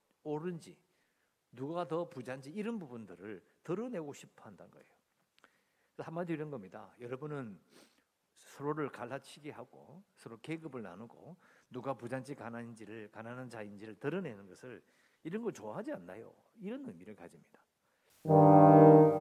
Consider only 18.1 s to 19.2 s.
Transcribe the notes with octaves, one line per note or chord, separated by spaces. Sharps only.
G2 D#3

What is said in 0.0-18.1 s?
옳은지 누가 더 부자인지 이런 부분들을 드러내고 싶어 한다는 거예요. 한마디로 이런 겁니다. 여러분은 서로를 갈라치게 하고 서로 계급을 나누고 누가 부잔지 가난인지를 가난한 자인지를 드러내는 것을 이런 걸 좋아하지 않나요? 이런 의미를 가집니다.